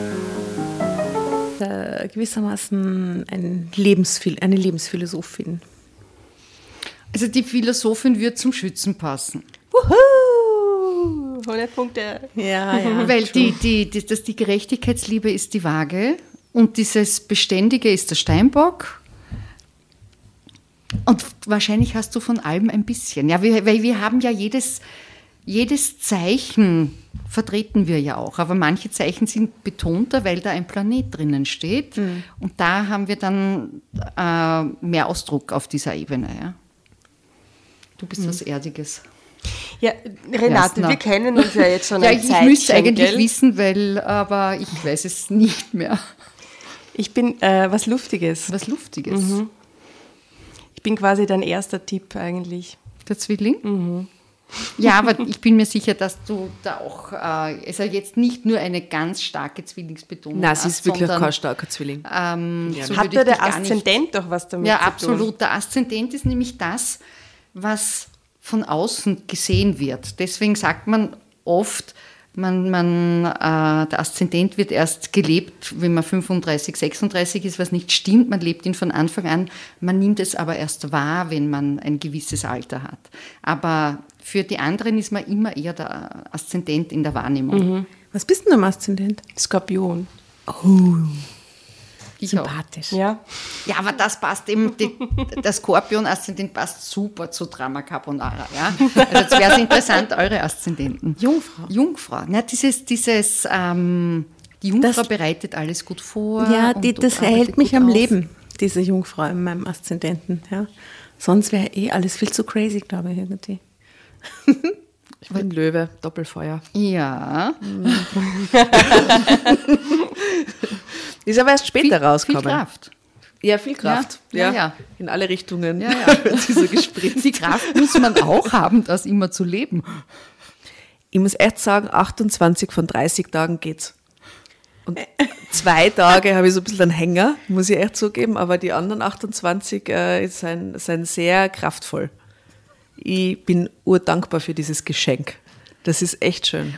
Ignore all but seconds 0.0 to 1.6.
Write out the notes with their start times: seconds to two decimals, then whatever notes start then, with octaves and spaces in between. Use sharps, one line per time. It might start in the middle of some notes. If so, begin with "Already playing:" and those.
Already playing: G#2
0.11 F#3
0.35 G#2
0.58 D#3
0.80 F#2 E5
0.98 D#5
1.04 C#3
1.15 A4
1.26 C#4
1.32 A4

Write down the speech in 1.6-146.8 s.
äh, gewissermaßen ein Lebensphil eine Lebensphilosophin. Also die Philosophin wird zum Schützen passen. Wuhu! 100 Punkte. Ja, ja. Weil die, die, die, das, die Gerechtigkeitsliebe ist die Waage und dieses Beständige ist der Steinbock. Und wahrscheinlich hast du von allem ein bisschen. Ja, wir, weil wir haben ja jedes, jedes Zeichen vertreten wir ja auch. Aber manche Zeichen sind betonter, weil da ein Planet drinnen steht. Und da haben wir dann äh, mehr Ausdruck auf dieser Ebene. Ja. Du bist was Erdiges. Ja, Renate, Jasna. wir kennen uns ja jetzt schon Ja, ein ich, ich müsste eigentlich gell? wissen, weil, aber ich weiß es nicht mehr. Ich bin äh, was Luftiges. Was Luftiges. Ich bin quasi dein erster Tipp eigentlich. Der Zwilling? Ja, aber ich bin mir sicher, dass du da auch, äh, also jetzt nicht nur eine ganz starke Zwillingsbetonung Nein, hast, sie ist wirklich sondern, kein starker Zwilling. Ähm, so Hat da der gar nicht- Aszendent doch was damit Ja, zu tun? absolut. Der Aszendent ist nämlich das, was von außen gesehen wird. Deswegen sagt man oft, man, man, äh, der Aszendent wird erst gelebt, wenn man 35, 36 ist, was nicht stimmt. Man lebt ihn von Anfang an. Man nimmt es aber erst wahr, wenn man ein gewisses Alter hat. Aber für die anderen ist man immer eher der Aszendent in der Wahrnehmung. Was bist denn du am Aszendent? Skorpion. Ich auch. Sympathisch. Ja. Ja, aber das passt eben, die, der Skorpion-Aszendent passt super zu Drama Carbonara. Ja? Also jetzt wäre es interessant, eure Aszendenten. Jungfrau. Jungfrau. Na, dieses, dieses, ähm, die Jungfrau Das- bereitet alles gut vor. Ja, die, das arbeitet hält mich am auf. Leben, diese Jungfrau in meinem Aszendenten. Ja. Sonst wäre eh alles viel zu crazy, glaube ich, irgendwie. Ich bin Löwe, Doppelfeuer. Ja, Ist aber erst später viel, viel rausgekommen. Kraft. Ja, viel Kraft. Ja, ja, ja. In alle Richtungen. Ja, ja. wird sie so gespritzt. Die Kraft muss man auch haben, das immer zu leben. Ich muss echt sagen, 28 von 30 Tagen geht's. Und zwei Tage habe ich so ein bisschen einen Hänger, muss ich echt zugeben, aber die anderen 28 äh, sind, sind sehr kraftvoll. Ich bin urdankbar für dieses Geschenk. Das ist echt schön.